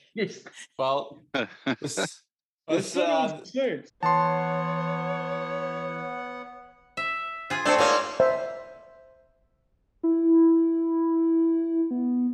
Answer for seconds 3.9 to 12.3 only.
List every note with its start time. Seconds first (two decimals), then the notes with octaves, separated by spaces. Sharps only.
4.03 E3 B3 C#5 F#5 A5 C6
6.97 E5
7.50 F4 G#4
7.66 A3 C4 D4 C#5
7.78 G#2 A#3 C#5 G#5
8.20 C5 E5
10.03 E4
11.91 B3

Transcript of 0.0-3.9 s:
Well, this, this, uh,